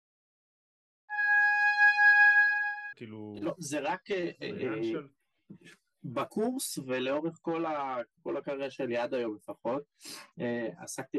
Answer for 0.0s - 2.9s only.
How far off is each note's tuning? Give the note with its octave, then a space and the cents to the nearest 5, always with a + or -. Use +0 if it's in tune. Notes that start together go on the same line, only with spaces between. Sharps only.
G#5 -5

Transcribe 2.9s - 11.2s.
כאילו... לא, זה רק אה, אה. בקורס ולאורך כל, ה... כל הקריירה שלי עד היום לפחות, עסקתי